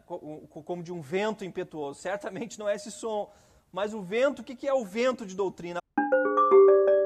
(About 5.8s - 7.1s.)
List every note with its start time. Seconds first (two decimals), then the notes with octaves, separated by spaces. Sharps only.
5.98 D4
6.12 C5
6.25 G#4
6.37 D6
6.51 G4
6.68 D5
6.88 D5